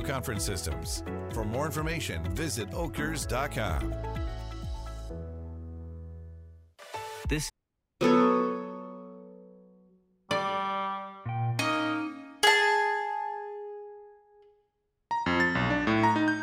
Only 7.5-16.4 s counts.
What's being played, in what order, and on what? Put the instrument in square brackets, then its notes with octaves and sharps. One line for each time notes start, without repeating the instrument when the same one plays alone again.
[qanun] F#3 B3 A4 C#5
[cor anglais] G3 [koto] D5
[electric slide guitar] A#2 G5
[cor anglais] A#3 [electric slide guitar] C#4 D#4 [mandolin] D#5
[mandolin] G#4 A5
[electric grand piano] A#5
F2
A6
B1
D4
A2
A#5
D#4
G6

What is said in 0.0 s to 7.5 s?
conference systems. For more information, visit ockers.com. This